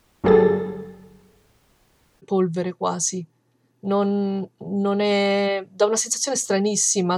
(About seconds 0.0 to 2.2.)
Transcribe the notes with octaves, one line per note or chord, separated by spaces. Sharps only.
G1 F#3 G3 G#4 A4 A6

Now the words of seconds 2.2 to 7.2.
polvere quasi non, non è, dà una sensazione stranissima